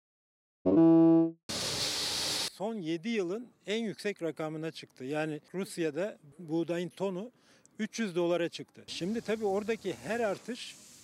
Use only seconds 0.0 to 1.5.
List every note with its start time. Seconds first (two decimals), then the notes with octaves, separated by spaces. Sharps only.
0.66 F#2
0.71 G2
0.76 E3